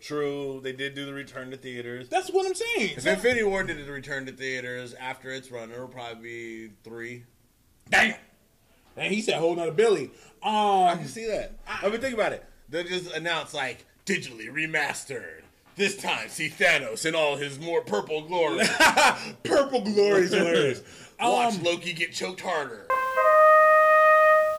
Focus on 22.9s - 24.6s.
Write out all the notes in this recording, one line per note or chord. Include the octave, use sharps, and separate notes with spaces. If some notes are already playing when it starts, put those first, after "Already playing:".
Already playing: C5
D#5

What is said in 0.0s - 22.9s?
True. They did do the return to theaters. That's what I'm saying. If Infinity War did the return to theaters after its run, it'll probably be three. Damn. And he said, "Hold on to Billy." I Um, can see that. I mean, think about it. They'll just announce like digitally remastered. This time, see Thanos in all his more purple glory. purple glory is hilarious. Watch Um, Loki get choked harder.